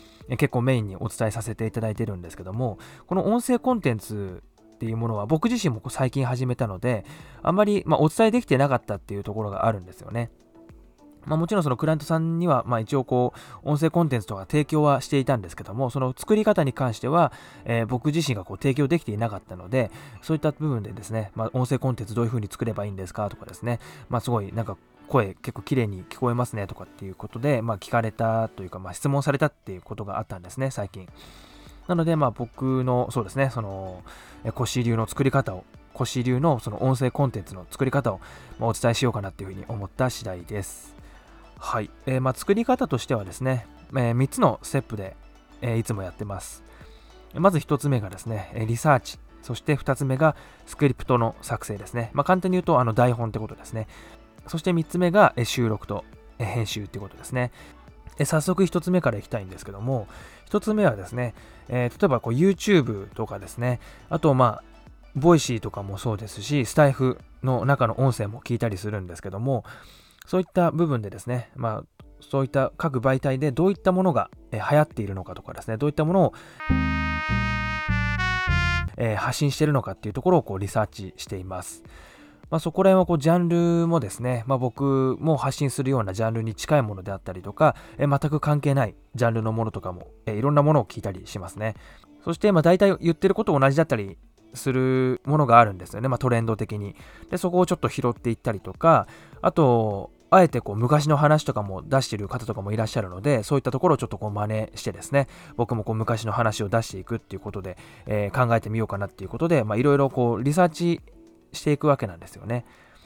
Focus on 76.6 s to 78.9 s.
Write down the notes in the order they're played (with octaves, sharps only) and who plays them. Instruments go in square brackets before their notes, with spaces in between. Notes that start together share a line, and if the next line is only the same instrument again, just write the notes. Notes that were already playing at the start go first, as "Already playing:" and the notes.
Already playing: [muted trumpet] D#4
[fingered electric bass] D#2 D#3 G#3 C4
B1 A#2 G3
[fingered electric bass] A1 A2 F#3 [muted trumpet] D4
[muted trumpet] F#4
[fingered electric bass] F#1 E2 C#3 F3 [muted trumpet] F4